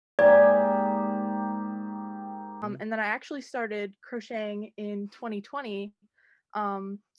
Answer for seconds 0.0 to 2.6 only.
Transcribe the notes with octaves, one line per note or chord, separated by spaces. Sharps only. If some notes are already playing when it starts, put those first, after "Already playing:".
G#2 A#3 G4 D5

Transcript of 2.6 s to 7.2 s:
Um, and then I actually started crocheting in 2020. Um,